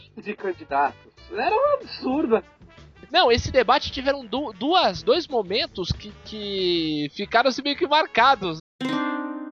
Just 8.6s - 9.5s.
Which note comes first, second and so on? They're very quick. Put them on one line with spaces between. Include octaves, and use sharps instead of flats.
C4 C5 D#4 D4